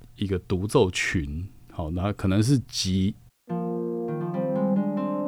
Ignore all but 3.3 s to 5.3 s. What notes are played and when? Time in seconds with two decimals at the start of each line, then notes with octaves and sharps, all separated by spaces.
3.49 F3 A#3
4.08 D#3
4.21 F3
4.34 G3 C4
4.55 G#3
4.76 G#3 D4
4.97 C4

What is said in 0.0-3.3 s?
一个独奏群，好，那可能是几